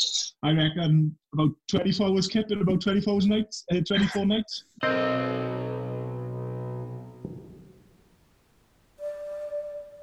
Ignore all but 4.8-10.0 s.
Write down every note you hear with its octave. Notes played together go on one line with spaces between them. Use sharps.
B1 C4 A#4 D#5
D5